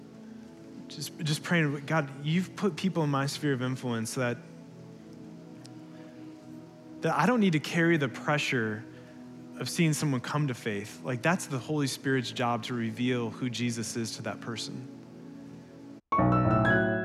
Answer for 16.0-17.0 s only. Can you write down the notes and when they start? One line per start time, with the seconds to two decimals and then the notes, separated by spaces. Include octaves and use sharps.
16.12 C#6
16.18 B1
16.32 E6
16.45 A2
16.51 E6
16.65 G#6
16.70 F#3 F#6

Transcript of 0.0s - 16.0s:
just, just praying, God, you've put people in my sphere of influence that, that I don't need to carry the pressure of seeing someone come to faith. Like, that's the Holy Spirit's job to reveal who Jesus is to that person.